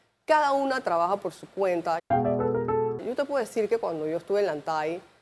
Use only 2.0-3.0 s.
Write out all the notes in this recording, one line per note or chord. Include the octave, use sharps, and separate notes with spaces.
B2 G#3 F5 G5
D5 E5
A4 B4
A#4
A4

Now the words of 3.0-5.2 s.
Yo te puedo decir que cuando yo estuve en la ANTAI,